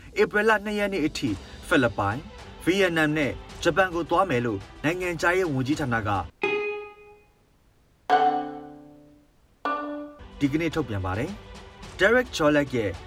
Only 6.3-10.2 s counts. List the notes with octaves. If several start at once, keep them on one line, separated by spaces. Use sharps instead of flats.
G#4
D3 C4 F#5
D4